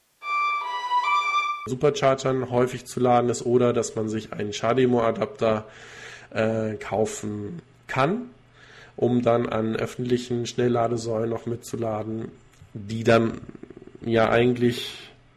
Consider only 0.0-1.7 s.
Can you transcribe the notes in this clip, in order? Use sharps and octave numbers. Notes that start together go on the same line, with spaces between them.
D6
B5
D6